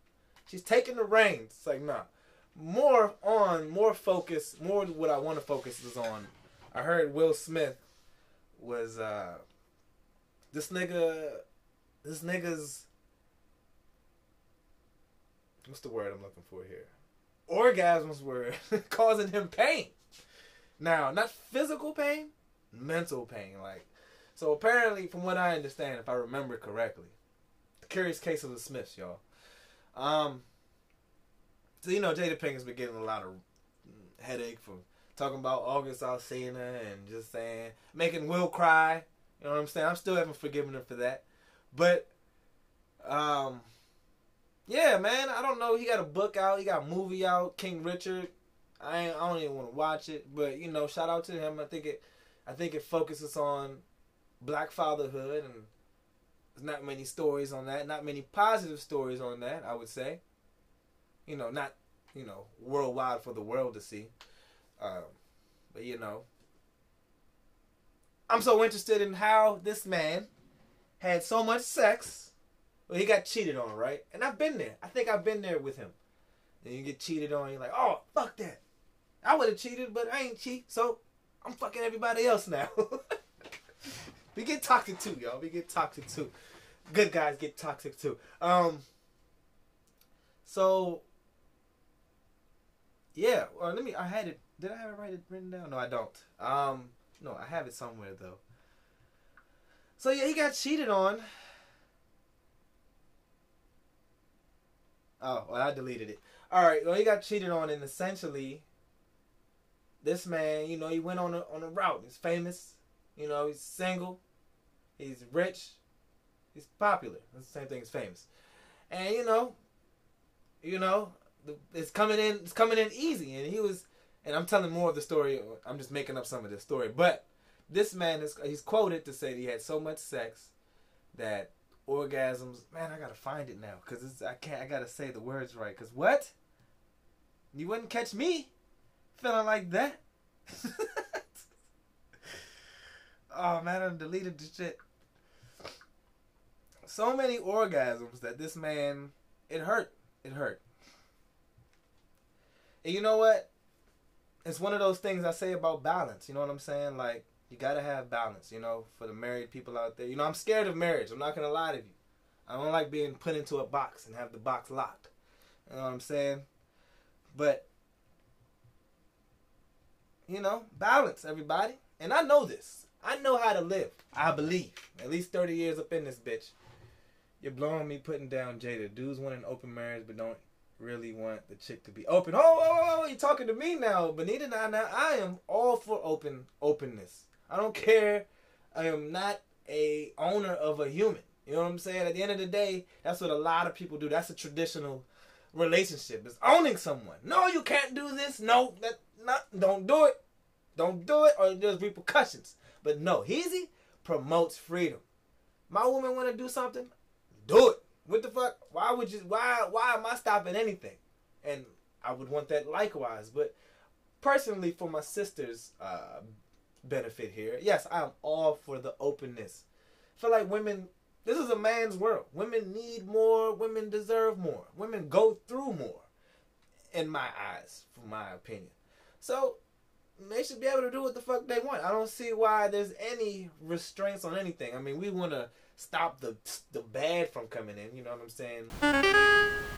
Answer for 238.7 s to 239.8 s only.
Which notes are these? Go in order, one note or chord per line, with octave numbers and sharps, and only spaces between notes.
D4
C#4
G4
G#4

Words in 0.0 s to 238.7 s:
She's taking the reins. It's like nah. More on, more focus, more what I want to focus is on. I heard Will Smith was uh this nigga this nigga's what's the word I'm looking for here? Orgasms were causing him pain. Now, not physical pain, mental pain. Like, so apparently, from what I understand, if I remember correctly, the curious case of the Smiths, y'all. Um, so you know, Jada Pinkett's been getting a lot of headache from talking about August Alsina and just saying making Will cry. You know what I'm saying? I'm still haven't forgiven her for that, but um, yeah, man. I don't know. He got a book out. He got a movie out. King Richard. I I don't even want to watch it, but you know, shout out to him. I think it, I think it focuses on black fatherhood and there's not many stories on that. Not many positive stories on that. I would say. You know, not you know worldwide for the world to see. Um, but you know, I'm so interested in how this man had so much sex. Well, he got cheated on, right? And I've been there. I think I've been there with him. And you get cheated on, you're like, oh, fuck that. I would have cheated, but I ain't cheat, so I'm fucking everybody else now. we get toxic too, y'all. We get toxic too. Good guys get toxic too. Um. So. Yeah. Well, let me. I had it. Did I have it written down? No, I don't. Um. No, I have it somewhere though. So yeah, he got cheated on. Oh, well, I deleted it. All right, well, he got cheated on, and essentially, this man, you know, he went on a on a route. He's famous, you know, he's single, he's rich, he's popular. That's the same thing as famous, and you know, you know, it's coming in, it's coming in easy, and he was, and I'm telling more of the story. I'm just making up some of this story, but this man is he's quoted to say he had so much sex that orgasms. Man, I gotta find it now because I can't. I gotta say the words right. Cause what? You wouldn't catch me feeling like that. oh man, I deleted the shit. so many orgasms that this man it hurt. It hurt. And you know what? It's one of those things I say about balance. You know what I'm saying? Like you gotta have balance. You know, for the married people out there. You know, I'm scared of marriage. I'm not gonna lie to you. I don't like being put into a box and have the box locked. You know what I'm saying? But you know, balance, everybody. And I know this. I know how to live. I believe. At least 30 years up in this bitch. You're blowing me putting down Jada. Dudes want an open marriage, but don't really want the chick to be open. Oh, oh, oh, oh you're talking to me now. Benita, now, now, I am all for open openness. I don't care. I am not a owner of a human. You know what I'm saying? At the end of the day, that's what a lot of people do. That's a traditional relationship. It's owning someone. No, you can't do this. No, that not. Don't do it. Don't do it, or there's repercussions. But no, Heezy promotes freedom. My woman want to do something, do it. What the fuck? Why would you? Why? Why am I stopping anything? And I would want that likewise. But personally, for my sister's uh, benefit here, yes, I'm all for the openness. I feel like women. This is a man's world. Women need more. Women deserve more. Women go through more, in my eyes, for my opinion. So they should be able to do what the fuck they want. I don't see why there's any restraints on anything. I mean, we want to stop the the bad from coming in. You know what I'm saying?